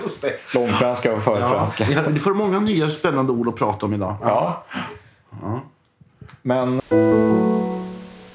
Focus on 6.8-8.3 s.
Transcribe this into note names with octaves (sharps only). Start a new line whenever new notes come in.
A2 B4
A3
F#3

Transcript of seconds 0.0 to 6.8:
just det. Långfranska och förfranska. Ja, vi får många nya spännande ord att prata om idag. Ja. Men